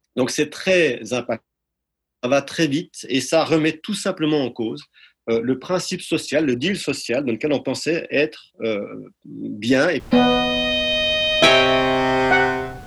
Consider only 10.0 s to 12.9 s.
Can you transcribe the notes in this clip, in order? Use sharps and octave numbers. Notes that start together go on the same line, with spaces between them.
B3 D#5
C3 C#5 E5 G5 G#5
F#5